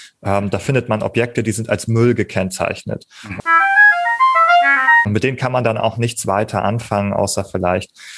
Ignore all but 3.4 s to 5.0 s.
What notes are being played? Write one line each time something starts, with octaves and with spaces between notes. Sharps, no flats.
E4
G5
G#5
F5
A#5
C6
E5
F5
C#4
C4
A#5